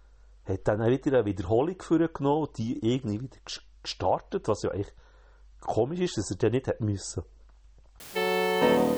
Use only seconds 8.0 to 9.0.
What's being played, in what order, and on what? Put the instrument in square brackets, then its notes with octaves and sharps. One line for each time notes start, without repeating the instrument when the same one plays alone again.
[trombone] F#3 [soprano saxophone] A4
[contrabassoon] D#1 [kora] B3 D#4 D#5